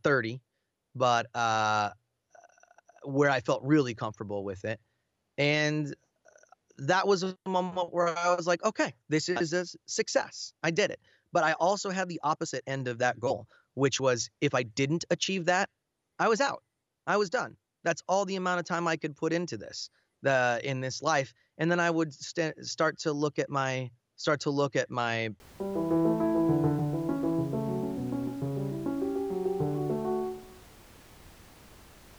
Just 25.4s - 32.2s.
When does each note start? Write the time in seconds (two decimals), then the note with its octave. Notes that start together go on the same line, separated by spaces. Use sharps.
25.60 G3
25.75 E3
25.90 E3
26.05 A3
26.20 E4
26.35 E3
26.49 D3
26.64 D3
26.79 D3
26.93 E3
27.09 C#4
27.23 E3
27.38 C#3
27.53 A3
27.67 F#3
27.83 C#4
27.97 B2
28.12 C#4
28.27 C#4
28.42 C#3
28.56 G3
28.71 E4
28.86 C#4
29.01 G4
29.15 G4
29.30 F#3
29.45 G4
29.60 D3
29.75 F#4
29.90 A3
30.05 F#4